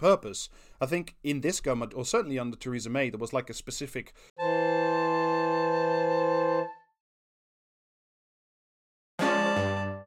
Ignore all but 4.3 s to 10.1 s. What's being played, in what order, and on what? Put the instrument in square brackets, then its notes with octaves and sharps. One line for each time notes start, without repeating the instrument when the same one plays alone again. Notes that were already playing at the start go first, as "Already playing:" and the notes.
[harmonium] E3 C5 [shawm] A5
[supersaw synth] F3 G#3 C#4 [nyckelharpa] D5 A5
[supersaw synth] G2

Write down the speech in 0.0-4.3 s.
purpose. I think in this government, or certainly under Theresa May, there was like a specific